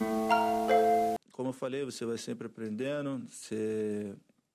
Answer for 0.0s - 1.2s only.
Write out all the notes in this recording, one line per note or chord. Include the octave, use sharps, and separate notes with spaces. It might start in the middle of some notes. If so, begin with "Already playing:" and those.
Already playing: A2 A3
F5 A#5 F6
A4 C5 F5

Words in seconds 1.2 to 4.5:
como eu falei, você vai sempre aprendendo, você,